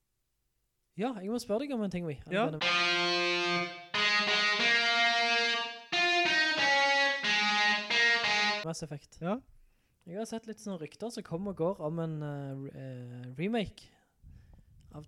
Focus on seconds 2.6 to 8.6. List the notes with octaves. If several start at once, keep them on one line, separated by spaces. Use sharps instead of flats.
F3
G#3
G#3
A#3
F4
D#4
C#4
G#3
A#3
G#3